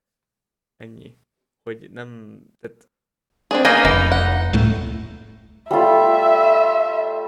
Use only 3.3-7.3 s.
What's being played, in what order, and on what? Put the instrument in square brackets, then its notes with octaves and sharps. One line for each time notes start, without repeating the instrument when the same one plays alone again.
[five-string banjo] C4 D4 G#4
[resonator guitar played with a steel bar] A#3 D#4 B4 [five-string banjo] B3 G#4 G#5
[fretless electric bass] F1 [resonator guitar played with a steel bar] D#4 [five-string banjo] E4
[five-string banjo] F#5
[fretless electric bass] C#2 A2 A3
[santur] G3 A3 F4 [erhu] E5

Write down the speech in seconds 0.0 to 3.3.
Ennyi. Hogy nem, tehát